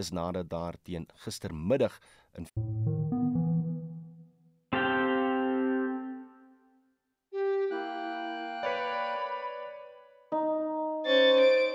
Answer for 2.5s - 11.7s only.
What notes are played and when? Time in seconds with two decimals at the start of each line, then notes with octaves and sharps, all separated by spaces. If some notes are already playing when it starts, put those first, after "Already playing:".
2.57 A2
2.86 D#3
3.12 B3
3.35 E3
4.73 C4 G4 A4 F5 G5
7.32 G4
7.71 A#3 E4 G5 F#6
8.63 B4 C#5 D5 B5
10.32 D#4
11.05 C#4 C5 A6
11.40 D7